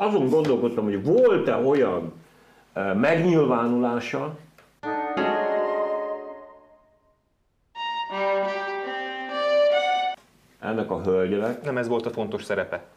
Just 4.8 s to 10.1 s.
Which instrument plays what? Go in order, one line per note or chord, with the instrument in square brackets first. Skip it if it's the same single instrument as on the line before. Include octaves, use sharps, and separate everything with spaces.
[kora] D4 [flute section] D#4 A4 F#5
[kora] A3 D4 [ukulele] C#4 F#4 G#4 [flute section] D#5 A#5 C6
[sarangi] A#5
G3
G4
C4
D5
F#5